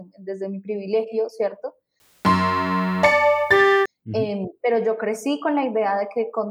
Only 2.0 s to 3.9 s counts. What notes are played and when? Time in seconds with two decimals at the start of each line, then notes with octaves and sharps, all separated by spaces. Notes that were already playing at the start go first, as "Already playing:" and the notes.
2.25 F#2 C6
3.03 D5 A5 C#7
3.51 G4 A6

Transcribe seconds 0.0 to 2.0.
desde mi privilegio, ¿cierto?